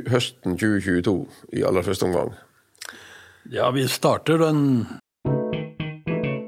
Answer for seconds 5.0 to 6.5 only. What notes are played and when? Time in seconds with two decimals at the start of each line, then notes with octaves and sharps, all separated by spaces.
5.25 C#3 A3 D#4 F#4 B4
5.53 D#3
5.80 D#3
6.06 E3 A3 D#4 F#4 B4
6.23 C#3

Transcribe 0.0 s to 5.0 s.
høsten 2022 i aller første omgang? Ja, vi starter den